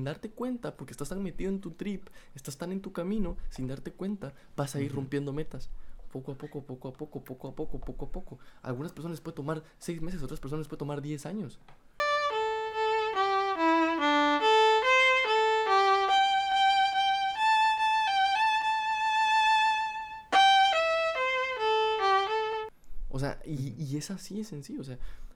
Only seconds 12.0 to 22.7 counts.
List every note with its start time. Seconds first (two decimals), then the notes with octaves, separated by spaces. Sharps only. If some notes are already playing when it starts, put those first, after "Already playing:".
Already playing: D5
12.32 A4
12.74 A4
13.16 G4
13.58 E4
14.01 D4
14.42 A4
14.84 C5
15.26 A4
15.68 G4
16.11 G5
16.53 G5
16.95 G5
17.37 A5
17.79 A5
18.07 G5
18.35 A5
18.63 A5
20.32 G5
20.74 E5
21.17 C5
21.59 A4
22.01 G4
22.29 A4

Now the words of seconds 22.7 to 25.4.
O sea, y, y es así de sencillo, o sea,